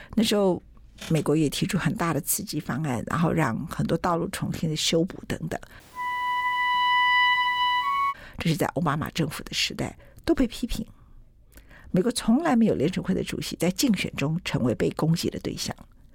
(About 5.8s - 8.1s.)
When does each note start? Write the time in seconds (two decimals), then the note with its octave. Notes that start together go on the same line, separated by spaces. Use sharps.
5.95 B5
6.42 B5
7.35 B5
7.82 C#6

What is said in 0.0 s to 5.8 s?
那时候，美国也提出很大的刺激方案，然后让很多道路重新的修补等等。